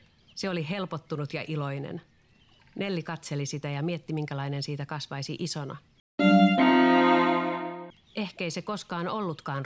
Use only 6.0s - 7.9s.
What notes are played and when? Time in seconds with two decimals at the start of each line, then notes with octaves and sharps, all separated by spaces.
6.19 F#3 G3 D4 F5
6.58 F3 C4 D#4 E5 C#7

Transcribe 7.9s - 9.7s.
Ehkä ei se koskaan ollutkaan